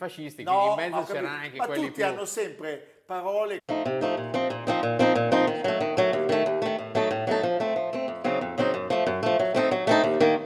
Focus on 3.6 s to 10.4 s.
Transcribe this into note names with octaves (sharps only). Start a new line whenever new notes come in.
F3 A3 D#4
C3
F3 A3 D#4
A#2
F3 C4 D#4
A#2
F3 C4 D#4
A#2
F3 C4 D#4
A#2
F3 C4 D#4
D#3
F#3 A3
D#3
F#3 A3
D#2
D#3 A3
D#2
D#3 A3
A2
F#3 A3 D#4 A4
A2
F#3 A3 D#4 A4
F3
A3 C4
F3
A3 C4
F2
C#3 F#3 C4 D#4
F2
C#3 F#3 C4 D#4
F#2
F3 A3
F#2
F3 A3
F#3
A3 C4 D#4 A4
F#3
A3 C4 D#4 A4
D#2
D#3 A#3